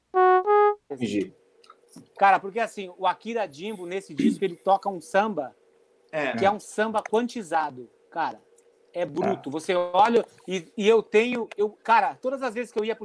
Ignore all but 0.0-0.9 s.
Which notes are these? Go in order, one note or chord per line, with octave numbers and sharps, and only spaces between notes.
F#4
G#4